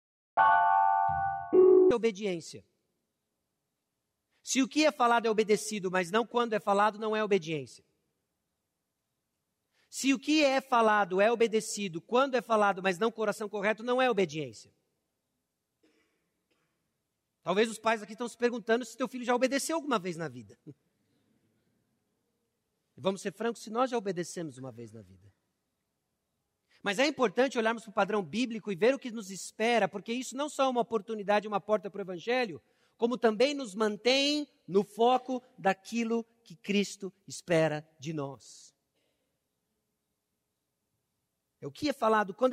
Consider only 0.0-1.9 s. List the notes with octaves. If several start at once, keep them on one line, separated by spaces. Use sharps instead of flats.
F5 G5 A5 C#6 D6 F#6
D#4 F4 F#4 G#4